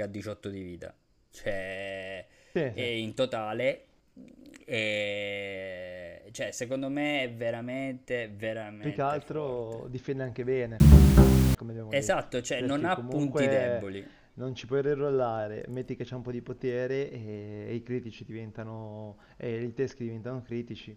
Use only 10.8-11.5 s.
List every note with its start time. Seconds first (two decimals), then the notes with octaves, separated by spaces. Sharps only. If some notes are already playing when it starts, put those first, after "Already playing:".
Already playing: D2 D#3
10.92 C2
11.17 C2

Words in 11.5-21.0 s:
come abbiamo esatto, detto. Esatto, cioè non ha punti deboli. Non ci puoi rerollare, metti che c'è un po' di potere e, e i critici diventano. e i teschi diventano critici.